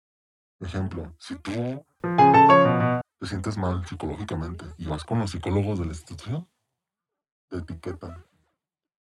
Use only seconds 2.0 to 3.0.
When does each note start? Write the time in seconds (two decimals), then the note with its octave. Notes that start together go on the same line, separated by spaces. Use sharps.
2.04 F3
2.18 C#3 G#4 G#5
2.34 C#3 A4 A5
2.49 F3 C#5 C#6
2.65 B2
2.80 B2